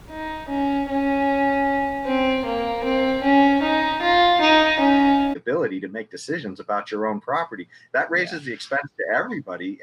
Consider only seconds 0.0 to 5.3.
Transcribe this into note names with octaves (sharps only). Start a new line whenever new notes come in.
D#4
C#4
C#4
C4
A#3
C4
C#4
D#4
F4
D#4
C#4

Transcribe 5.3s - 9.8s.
ability to make decisions about your own property that raises yeah. the expense to everybody